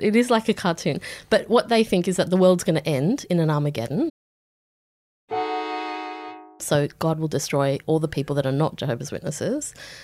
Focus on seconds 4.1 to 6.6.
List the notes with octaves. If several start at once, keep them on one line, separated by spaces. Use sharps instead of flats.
D#4 F#4 G#4 A4 F#5